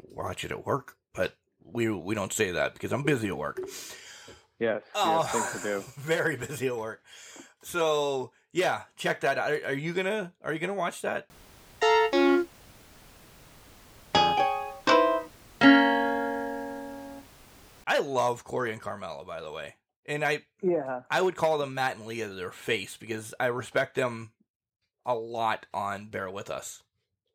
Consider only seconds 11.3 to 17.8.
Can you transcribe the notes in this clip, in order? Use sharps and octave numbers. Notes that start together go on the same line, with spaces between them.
A4 F5 A#5
C#4 F4
F2 D3 F3 G#4
C#5 G5
D#4 E4 B4 C5
A#3 C#4